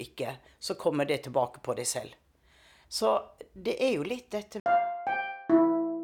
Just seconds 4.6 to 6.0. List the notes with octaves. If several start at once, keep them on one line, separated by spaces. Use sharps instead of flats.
F5
G5
E4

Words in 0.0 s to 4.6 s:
du ikke, så kommer det tilbake på deg selv. Så det er jo litt dette